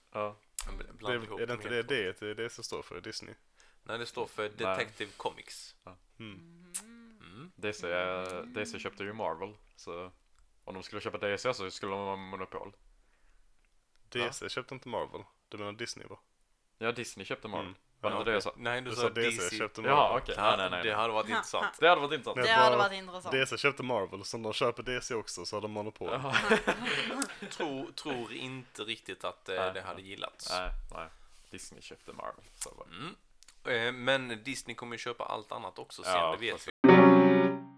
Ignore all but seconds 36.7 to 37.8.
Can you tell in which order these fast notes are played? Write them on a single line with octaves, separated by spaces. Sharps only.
C3 F#3 G3 C#4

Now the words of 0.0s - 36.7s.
ja. Det, Bland är det inte det helt. det, det, är det som står för Disney? Nej, det står för Detective Comics. Mm. Mm. DC, eh, DC köpte ju Marvel, så om de skulle köpa DC så skulle de ha monopol. DC köpte inte Marvel. Du menar Disney va? Ja, Disney köpte Marvel. Mm. Var det inte det jag sa? Nej, du, Du sa sa DC. DC köpte Marvel. Ja, Nej, nej, nej. Det hade varit intressant. Det hade varit intressant. Det hade bara- varit intressant. DC köpte Marvel, så de köper DC också så har de monopol. Tror, tror inte riktigt att eh, Nej. det hade gillats. Nej, nej. Disney köpte Marvel. Så var det. Mm. Eh, Men Disney kommer ju köpa allt annat också sen, Ja, det vet precis.